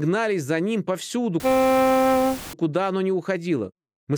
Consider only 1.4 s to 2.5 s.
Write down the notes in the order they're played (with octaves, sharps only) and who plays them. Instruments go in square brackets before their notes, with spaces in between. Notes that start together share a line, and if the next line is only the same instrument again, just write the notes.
[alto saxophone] C4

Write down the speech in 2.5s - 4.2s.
куда оно не уходило. Мы